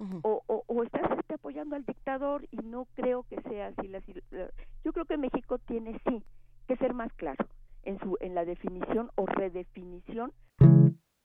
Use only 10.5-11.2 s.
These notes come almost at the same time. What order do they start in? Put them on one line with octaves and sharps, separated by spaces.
C#3 E3 G#3